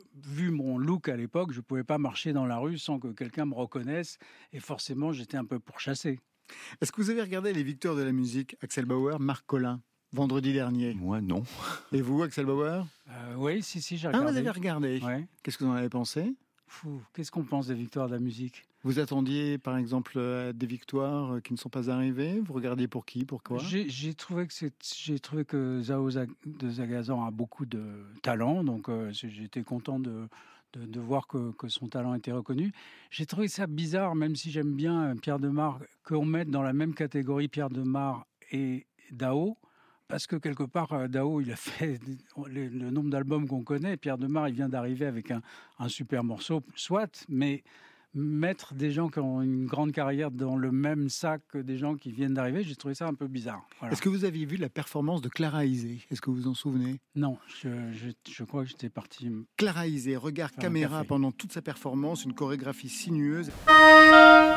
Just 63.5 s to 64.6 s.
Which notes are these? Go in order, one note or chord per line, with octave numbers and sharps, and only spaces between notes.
D#4 D#5
F5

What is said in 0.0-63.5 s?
vu mon look à l'époque, je pouvais pas marcher dans la rue sans que quelqu'un me reconnaisse et forcément j'étais un peu pourchassé. Est-ce que vous avez regardé les victoires de la musique Axel Bauer, Marc Collin, vendredi dernier Moi, non. Et vous, Axel Bauer Euh, oui, si, si, j'ai Ah, regardé. vous avez regardé Ouais. Qu'est-ce que vous en avez pensé Fou, Qu'est-ce qu'on pense des victoires de la musique? Vous attendiez, par exemple, à des victoires euh, qui ne sont pas arrivées? Vous regardiez pour qui Pourquoi J'ai trouvé que j'ai trouvé que Zao Zag- de Zagazan a beaucoup de talent, donc euh, j'étais content de, de, de voir que, que son talent était reconnu. J'ai trouvé ça bizarre, même si j'aime bien euh, Pierre Demar, qu'on mette dans la même catégorie Pierre Demar et Dao. Parce que quelque part, euh, Dao, il a fait le, nombre d'albums qu'on connaît. Pierre Demar, il vient d'arriver avec un super morceau, soit, mais mettre des gens qui ont une grande carrière dans le même sac que des gens qui viennent d'arriver, j'ai trouvé ça un peu bizarre. Voilà. Est-ce que vous aviez vu la performance de Clara Isé? Est-ce que vous vous en souvenez? Non, je, je, je crois que j'étais parti. Clara Isé, regard caméra pendant toute sa performance, une chorégraphie sinueuse.